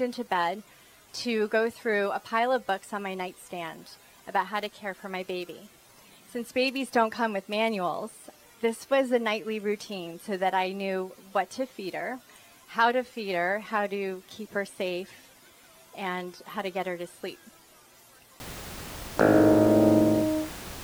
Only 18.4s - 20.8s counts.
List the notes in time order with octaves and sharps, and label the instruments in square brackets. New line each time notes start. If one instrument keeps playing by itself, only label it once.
[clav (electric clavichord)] G#1 [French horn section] A2 [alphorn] D#4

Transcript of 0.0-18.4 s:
into bed to go through a pile of books on my nightstand about how to care for my baby. Since babies don't come with manuals, this was a nightly routine so that I knew what to feed her, how to feed her, how to keep her safe, and how to get her to sleep.